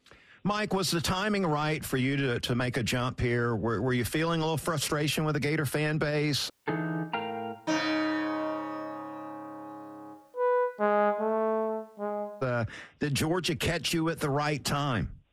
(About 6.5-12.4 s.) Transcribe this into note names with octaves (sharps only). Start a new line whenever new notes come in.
D3 E3 D#4 G#4 A4
A2 A#4 F5 G5 A#5
G#2 C#3 D#4
B4
G#3
A3
G#3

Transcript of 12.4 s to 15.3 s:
Uh, did Georgia catch you at the right time,